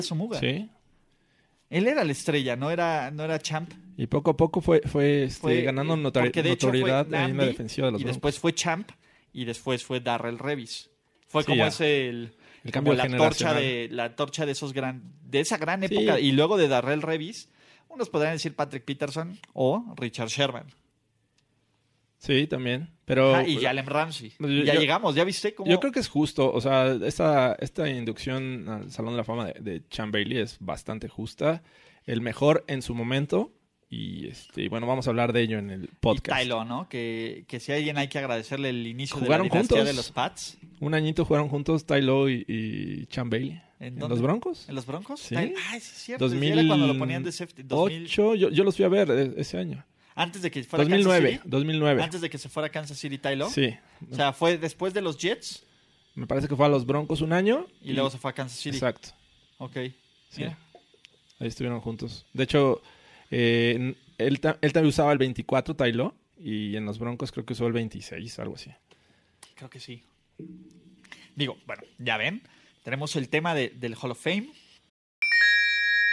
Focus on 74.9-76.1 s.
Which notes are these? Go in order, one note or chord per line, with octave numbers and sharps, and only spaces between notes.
D7
A#6
G#6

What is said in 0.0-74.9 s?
Asomuga. Sí. Él era la estrella, no era, no era Champ. Y poco a poco fue, fue, este, Fue, ganando eh, notori- de fue notoriedad ahí en la defensiva de los Y Broncos. después fue Champ y después fue Darrell Revis. Fue Sí, como ya. ese el, El como cambio la torcha de la torcha de esos gran de esa gran Sí. época y luego de Darrell Revis, unos podrían decir Patrick Peterson o Richard Sherman. Sí, también. Pero Ah, y Jalen Ramsey. Yo- ya yo- llegamos, ya viste cómo yo creo que es justo. O sea, esta, esta inducción al Salón de la Fama de, de Chan Bailey es bastante justa. El mejor en su momento. Y este, y bueno, vamos a hablar de ello en el y podcast. Tylo, ¿no? Que, que si a alguien hay que agradecerle el inicio ¿Jugaron de la juntos? de los Pats. Un añito jugaron juntos Ty Lowe y, y Chan Bailey. ¿En ¿En, los Broncos? ¿En los Broncos? Sí. Tylo- sí es cierto. sí, era cuando lo ponían de safety. 2000 2008, yo, yo los fui a ver eh, ese año. Antes de que fuera 2009, Kansas City. 2009. Antes de que se fuera a Kansas City Tylo. Sí. O sea, fue después de los Jets Me parece que fue a los Broncos un año. y, luego se fue a Kansas City. Exacto. Ok. Sí. Mira. Ahí estuvieron juntos. De hecho, eh, él, él también usaba el 24 Tylo y en los Broncos creo que usó el 26, algo así. Creo que sí. Digo, bueno, ya ven. Tenemos el tema de- del Hall of Fame.